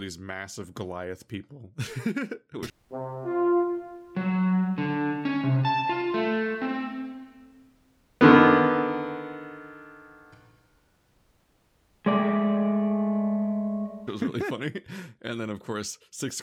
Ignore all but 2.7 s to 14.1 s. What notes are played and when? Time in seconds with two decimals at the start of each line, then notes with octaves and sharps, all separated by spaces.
2.92 C3
3.25 F4
4.16 F#3
4.78 D3
5.25 C#4
5.43 C3
5.65 A5
5.89 F4
6.14 A3
6.62 C4
8.21 D3 D#3 B3
12.06 G#3 A3 D5